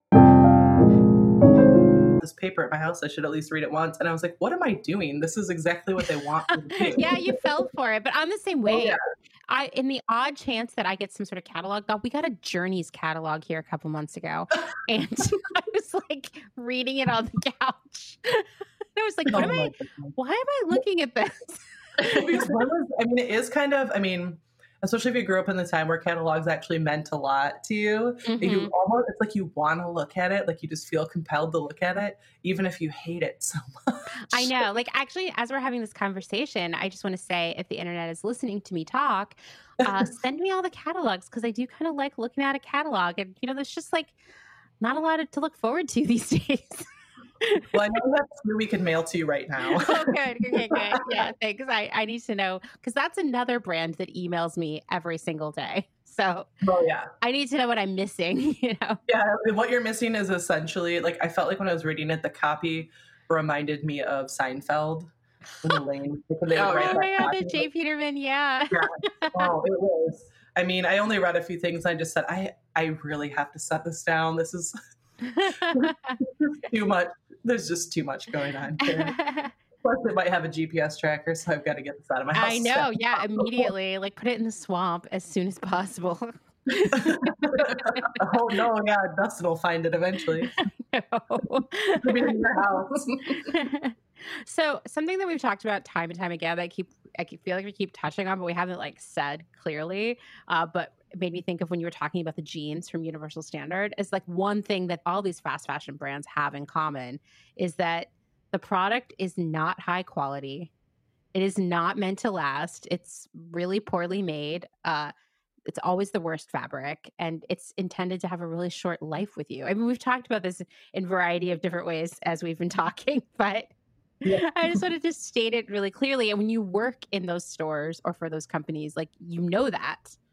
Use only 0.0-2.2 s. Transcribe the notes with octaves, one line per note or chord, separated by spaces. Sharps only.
F2 C3 G3 G5
F5
C2 A#2 F3 G#3
C2 C3 D#3 G#3 C#5
C5
F4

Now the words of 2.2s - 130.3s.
this paper at my house. I should at least read it once. And I was like, what am I doing? This is exactly what they want yeah, you fell for it. But I'm the same oh, way. Oh, yeah. I in the odd chance that I get some sort of catalog, we got a Journeys catalog here a couple months ago. and I was like reading it on the couch. I was like, what oh am I God. why am I looking at this? because I mean, it is kind of, I mean, especially if you grew up in the time where catalogs actually meant a lot to you. Mm-hmm. You almost it's like you want to look at it, like you just feel compelled to look at it, even if you hate it so much. I know. Like actually, as we're having this conversation, I just want to say if the internet is listening to me talk, uh, send me all the catalogs because I do kind of like looking at a catalog, and you know, there's just like not a lot to look forward to these days well, I know that's who we can mail to you right now. oh, good, okay, good. Yeah, thanks. I, I need to know because that's another brand that emails me every single day. So, oh yeah, I need to know what I'm missing. You know, yeah, what you're missing is essentially like I felt like when I was reading it, the copy reminded me of Seinfeld. Oh, my god, the J. Peterman, yeah. yeah. Oh, it was. I mean, I only read a few things. I just said, I, I really have to set this down. This is too much. There's just too much going on. Plus, it might have a GPS tracker, so I've got to get this out of my house. I know. Yeah, immediately. Like, put it in the swamp as soon as possible. oh no! Yeah, Dustin will find it eventually. No. in your house. So something that we've talked about time and time again, that I keep I feel like we keep touching on, but we haven't like said clearly. Uh, but made me think of when you were talking about the jeans from Universal Standard is like one thing that all these fast fashion brands have in common is that the product is not high quality. It is not meant to last. It's really poorly made. Uh, it's always the worst fabric and it's intended to have a really short life with you. I mean, we've talked about this in variety of different ways as we've been talking, but yeah. I just wanted to state it really clearly. And when you work in those stores or for those companies, like you know that,